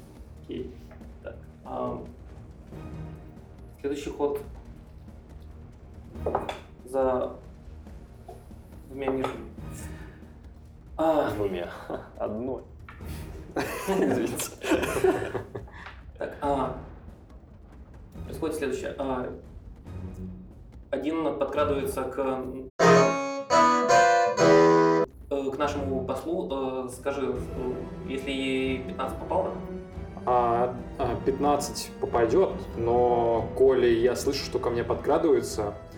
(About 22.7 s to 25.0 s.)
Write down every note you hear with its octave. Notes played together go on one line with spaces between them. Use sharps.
C3 D#3 F3 D#4 G#4 A#4
C#4
B3 D4 E4
F4 B4 C5 D5
E2 E3 G3 B4